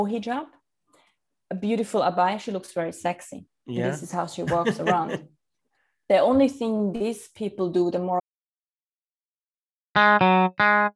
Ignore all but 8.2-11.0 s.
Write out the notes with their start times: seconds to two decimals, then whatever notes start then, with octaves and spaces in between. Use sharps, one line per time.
9.96 G#3
10.21 F#3
10.60 G#3